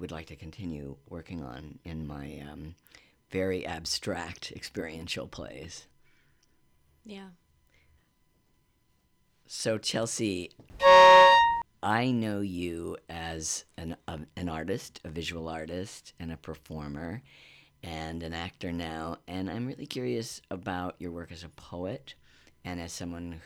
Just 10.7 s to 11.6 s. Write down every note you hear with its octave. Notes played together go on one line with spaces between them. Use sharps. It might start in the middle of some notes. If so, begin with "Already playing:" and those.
C#5 A#5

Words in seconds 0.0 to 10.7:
would like to continue working on in my um, very abstract experiential plays. Yeah. So, Chelsea,